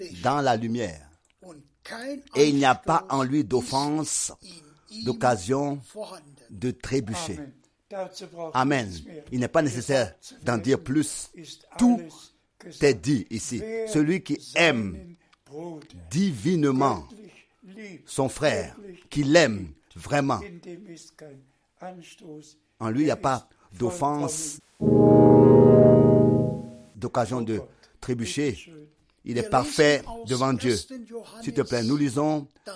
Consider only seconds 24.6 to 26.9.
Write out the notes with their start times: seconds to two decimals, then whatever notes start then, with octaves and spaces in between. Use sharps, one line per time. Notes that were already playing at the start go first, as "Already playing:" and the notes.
24.82 D#2 G#2 B2 G#3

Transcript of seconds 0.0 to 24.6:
dans la lumière. Et il n'y a pas en lui d'offense, d'occasion de trébucher. Amen. Il n'est pas nécessaire d'en dire plus. Tout est dit ici. Celui qui aime divinement son frère, qui l'aime vraiment, en lui, il n'y a pas d'offense,